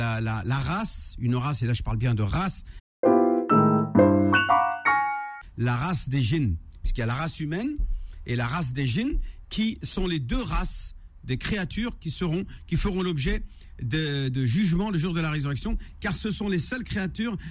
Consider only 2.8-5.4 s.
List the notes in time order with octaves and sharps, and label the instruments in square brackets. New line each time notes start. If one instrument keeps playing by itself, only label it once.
[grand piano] B3 E4 F4 G4 B4 C5
A2 D#3 G#3 D#4 E6
G2 E4 C5
C#6 F#6 E7 F7
F5 F#5 A#5 B5 C#6 D6
G#5 C#6 F6 A#6 C#7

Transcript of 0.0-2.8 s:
race, une race, et là je parle bien de race,